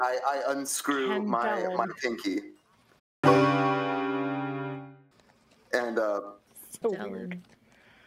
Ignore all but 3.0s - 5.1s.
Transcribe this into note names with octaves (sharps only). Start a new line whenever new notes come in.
C#3 D4 G4 B4 C#6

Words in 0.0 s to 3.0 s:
I, I unscrew can my Dylan- my pinky